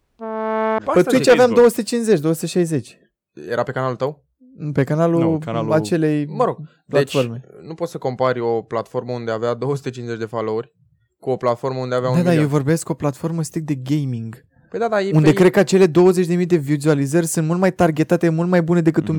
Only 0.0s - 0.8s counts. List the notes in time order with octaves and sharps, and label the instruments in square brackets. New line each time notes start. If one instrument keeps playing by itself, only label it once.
[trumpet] A3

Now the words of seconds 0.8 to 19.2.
Pe Pe asta Twitch zic. aveam Facebook. 250, 260. Era pe canalul tău? Pe canalul, Nu, canalul- acelei Mă rog, platforme. Deci, nu poți să compari o platformă unde avea 250 de followeri cu o platformă unde avea un da, da, milion. eu vorbesc o platformă strict de gaming. Păi da, da, e Unde pe... cred că acele 20.000 de vizualizări sunt mult mai targetate, mult mai bune decât Mm.